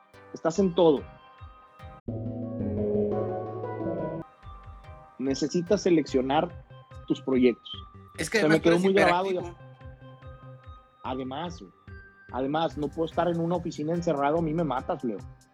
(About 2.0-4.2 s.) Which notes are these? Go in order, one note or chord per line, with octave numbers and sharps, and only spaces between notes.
A2 B3
B3
C#5
F#2 G#3
G#2 G#3
G#2 G#3
A2 F#4
F#4
F#4
B4
E4
F#3
E3
D#3 B4